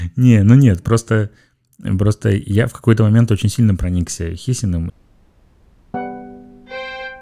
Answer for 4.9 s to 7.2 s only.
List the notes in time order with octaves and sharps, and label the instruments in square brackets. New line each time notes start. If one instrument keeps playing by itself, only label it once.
[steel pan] G3 B3 F#5
[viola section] C5 G5